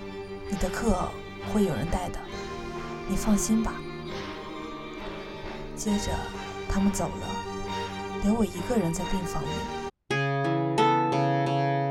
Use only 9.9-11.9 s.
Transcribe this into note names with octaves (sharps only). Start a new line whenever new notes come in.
C#3 G#4
E3
B3 A4
C#3
C#3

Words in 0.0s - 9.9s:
你的课会有人带的，你放心吧。接着他们走了，留我一个人在病房里，